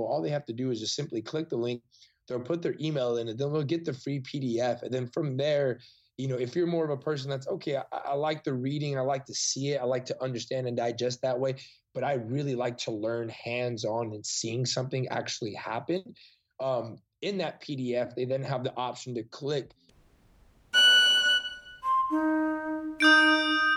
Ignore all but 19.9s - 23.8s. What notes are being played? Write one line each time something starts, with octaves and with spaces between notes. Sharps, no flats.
F#6
C6
D#4
D#4 D#6 G6 D7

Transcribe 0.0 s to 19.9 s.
all they have to do is just simply click the link they'll put their email in and then they'll get the free PDF. And then from there, you know, if you're more of a person that's okay, I, I, like the reading, I like to see it, I like to understand and digest that way, but I really like to learn hands on and seeing something actually happen. Um, in that PDF, they then have the option to click,